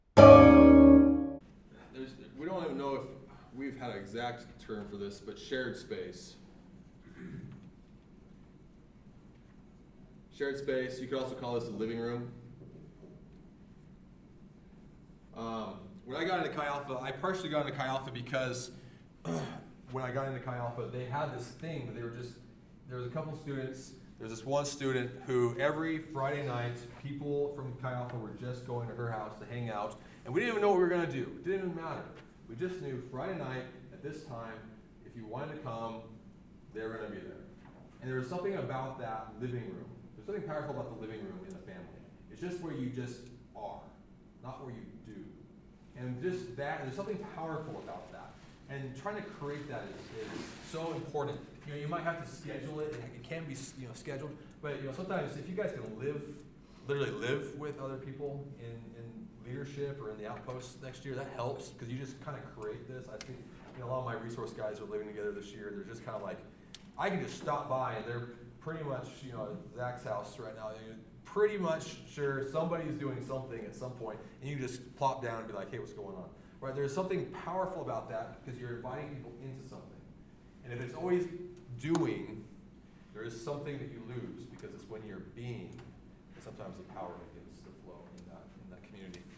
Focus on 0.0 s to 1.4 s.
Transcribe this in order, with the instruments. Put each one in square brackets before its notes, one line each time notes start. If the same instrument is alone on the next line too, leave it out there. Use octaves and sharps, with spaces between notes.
[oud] D#2 C#4 D5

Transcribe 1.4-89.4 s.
there's, we don't even know if we've had an exact term for this, but shared space. Shared space, you could also call this a living room. Um, when I got into Chi Alpha, I partially got into Chi Alpha because when I got into Chi Alpha, they had this thing that they were just, there was a couple students, there's this one student who every Friday night, people from Chi Alpha were just going to her house to hang out, and we didn't even know what we were going to do. It didn't even matter. We just knew Friday night at this time, if you wanted to come, they were going to be there. And there was something about that living room. There's something powerful about the living room in the family. It's just where you just are, not where you do. And just that, there's something powerful about that. And trying to create that is, is so important. You know, you might have to schedule it. And it can be, you know, scheduled. But you know, sometimes if you guys can live, literally live with other people in, in leadership or in the outposts next year, that helps because you just kind of create this. I think you know, a lot of my resource guys are living together this year. They're just kind of like, I can just stop by and they're pretty much, you know, Zach's house right now. They're pretty much sure somebody's doing something at some point, and you just plop down and be like, hey, what's going on? Right? There's something powerful about that because you're inviting people into something. And if it's always doing, there is something that you lose because it's when you're being that sometimes the power begins to flow in that, in that community.